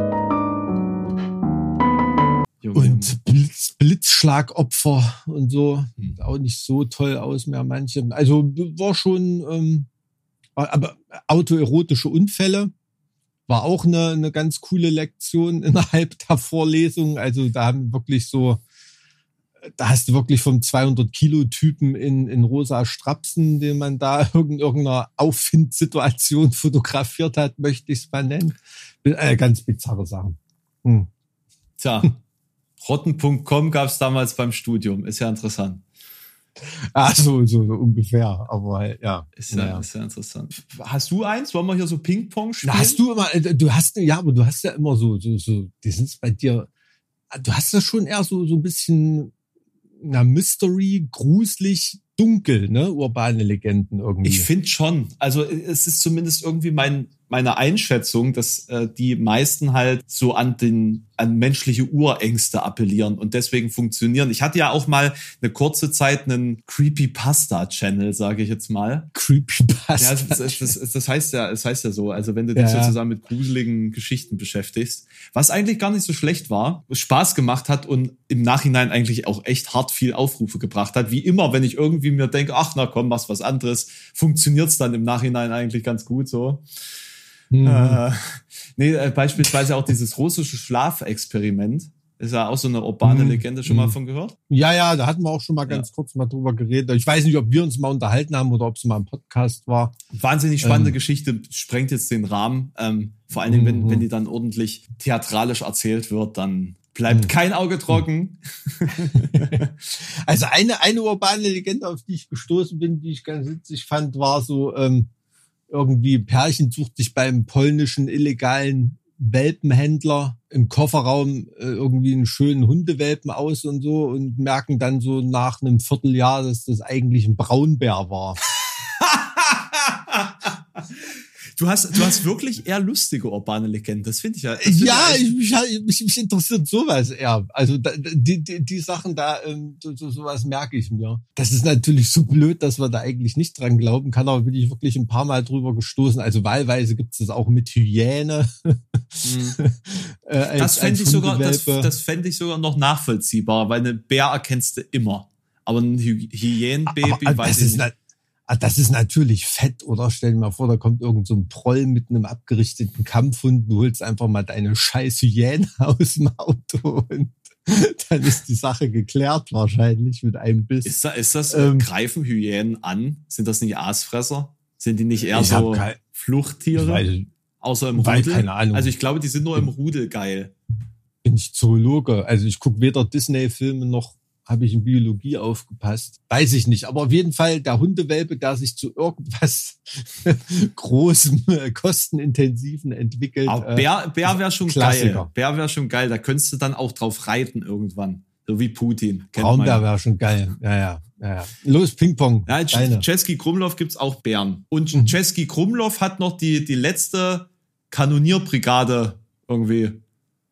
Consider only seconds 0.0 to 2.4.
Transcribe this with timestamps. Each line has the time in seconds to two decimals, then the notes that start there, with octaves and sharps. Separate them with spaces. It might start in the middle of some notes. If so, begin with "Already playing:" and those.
Already playing: G#2 A#3 B4 D5 D#5
0.12 A#5
0.30 D4 D6
0.68 F#3
1.05 F#3
1.43 D#2
1.80 B3 B5
1.99 B5
2.17 D3 B5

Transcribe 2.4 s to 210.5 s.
Junge. Und Blitz, Blitzschlagopfer und so. Hm. Sieht Auch nicht so toll aus mehr manche. Also war schon, ähm, aber autoerotische Unfälle war auch eine, eine ganz coole Lektion innerhalb der Vorlesung. Also da haben wirklich so, da hast du wirklich vom 200 Kilo Typen in, in rosa Strapsen, den man da in irgendeiner Auffindsituation fotografiert hat, möchte ich es mal nennen. Äh, ganz bizarre Sachen. Hm. Tja, rotten.com gab es damals beim Studium. Ist ja interessant. Ah, so, so, so ungefähr. Aber ja. Ist ja, Naja. ist ja interessant. Hast du eins? Wollen wir hier so Ping-Pong spielen? Na, hast du immer, äh, du hast, ja, aber du hast ja immer so, so, so, die sind bei dir, du hast ja schon eher so, so ein bisschen, na, Mystery, gruselig, dunkel, ne, urbane Legenden irgendwie. Ich finde schon. Also es ist zumindest irgendwie mein, meine Einschätzung, dass äh, die meisten halt so an den an menschliche Urängste appellieren und deswegen funktionieren. Ich hatte ja auch mal eine kurze Zeit einen Creepypasta-Channel, sage ich jetzt mal. Creepypasta. Ja, das, das, das, heißt ja, es heißt ja so. Also wenn du dich ja. sozusagen mit gruseligen Geschichten beschäftigst, was eigentlich gar nicht so schlecht war, Spaß gemacht hat und im Nachhinein eigentlich auch echt hart viel Aufrufe gebracht hat. Wie immer, wenn ich irgendwie mir denke, ach na komm, machst was anderes, funktioniert's dann im Nachhinein eigentlich ganz gut so. Hm. Äh, nee, äh, beispielsweise auch dieses russische Schlafexperiment. Ist ja auch so eine urbane Mhm. Legende schon mal Mhm. von gehört. Ja, ja, da hatten wir auch schon mal ganz kurz mal drüber geredet. Ich weiß nicht, ob wir uns mal unterhalten haben oder ob es mal ein Podcast war. Wahnsinnig spannende Ähm. Geschichte, sprengt jetzt den Rahmen. Ähm, vor allen Dingen, wenn, Mhm. wenn die dann ordentlich theatralisch erzählt wird, dann bleibt Mhm. kein Auge trocken. Also eine, eine urbane Legende, auf die ich gestoßen bin, die ich ganz witzig fand, war so, ähm, irgendwie Pärchen sucht sich beim polnischen illegalen Welpenhändler im Kofferraum äh, irgendwie einen schönen Hundewelpen aus und so und merken dann so nach einem Vierteljahr, dass das eigentlich ein Braunbär war. Du hast, du hast wirklich eher lustige urbane Legenden. Das finde ich ja. find Ja, ich, ich, mich, mich, mich interessiert sowas eher. Also da, die, die, die Sachen da, ähm, so, so, sowas merke ich mir. Das ist natürlich so blöd, dass wir da eigentlich nicht dran glauben kann, aber bin ich wirklich ein paar Mal drüber gestoßen. Also wahlweise gibt es das auch mit Hyäne. Mhm. äh, als- das fände ich sogar, das, das fände ich sogar noch nachvollziehbar, weil einen Bär erkennst du immer. Aber ein Hy Hyänenbaby weiß ich nicht. Ah, das ist natürlich fett, oder? Stell dir mal vor, da kommt irgend so ein Proll mit einem abgerichteten Kampfhund, du holst einfach mal deine scheiß Hyäne aus dem Auto und dann ist die Sache geklärt wahrscheinlich mit einem Biss. Ist, da, ist das, Ähm, greifen Hyänen an? Sind das nicht Aasfresser? Sind die nicht eher so kein- Fluchttiere? Weiß, außer im Rudel? keine Ahnung. Also ich glaube, die sind nur im Rudel geil. bin ich Zoologe. Also ich gucke weder Disney-Filme noch habe ich in Biologie aufgepasst. Weiß ich nicht. Aber auf jeden Fall der Hundewelpe, der sich zu irgendwas großem, äh, kostenintensiven entwickelt. Aber äh, Bär, Bär wäre schon Klassiker. geil. Bär wäre schon geil. Da könntest du dann auch drauf reiten irgendwann. So wie Putin. Braunbär man. wäre schon geil. Ja, ja, ja, ja. Los, Ping-Pong. Ja. Chesky Krumlov gibt's auch Bären. Und Mhm. Chesky Krumlov hat noch die, die letzte Kanonierbrigade irgendwie